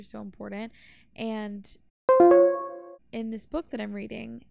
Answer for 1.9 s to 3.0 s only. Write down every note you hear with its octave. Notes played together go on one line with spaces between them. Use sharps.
C5
F4
C#5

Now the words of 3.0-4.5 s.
in this book that i'm reading